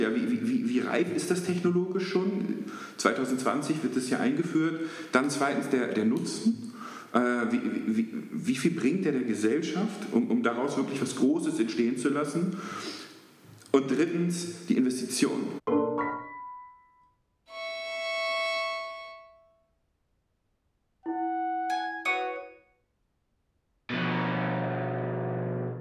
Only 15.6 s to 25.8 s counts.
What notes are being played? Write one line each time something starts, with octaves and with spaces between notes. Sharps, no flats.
A#3 D4 A4 B4 C6
B5 C#6 F6 B6
E5 C#6
E4 F#5
G#5
F#4 B4 C#5 D#6
B2 F3